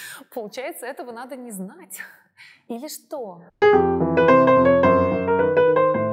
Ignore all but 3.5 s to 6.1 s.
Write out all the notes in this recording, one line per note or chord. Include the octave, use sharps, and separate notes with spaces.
G#4
F2 G4
E3
B4
C3 C5
C5
F2
C#5
F#2 C5
F#2
A#4
D#3 B4
B4
D#3
C5
A2 C5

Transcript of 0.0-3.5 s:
получается, этого надо не знать. Или что?